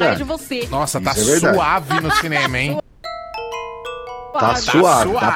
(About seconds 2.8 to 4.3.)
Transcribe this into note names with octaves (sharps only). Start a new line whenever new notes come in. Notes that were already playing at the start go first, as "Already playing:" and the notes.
E5 F5 E6
A#4 A5
E5 B5 C6 C7 D#7
B4 D6 E7
F#5 B5